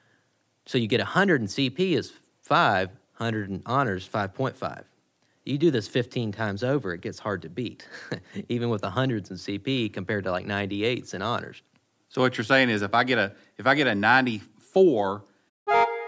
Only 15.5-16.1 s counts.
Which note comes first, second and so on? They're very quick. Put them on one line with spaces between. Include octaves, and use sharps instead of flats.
G#4 F5 A#4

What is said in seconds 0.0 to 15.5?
So you get 100 in CP is 5, 100 in honors 5.5. You do this 15 times over, it gets hard to beat, even with the hundreds in CP compared to like 98s in honors. So what you're saying is if I get a if I get a 94